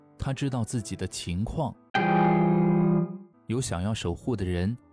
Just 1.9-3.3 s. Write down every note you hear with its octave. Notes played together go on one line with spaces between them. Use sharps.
E3 F3 G3 G#4 G5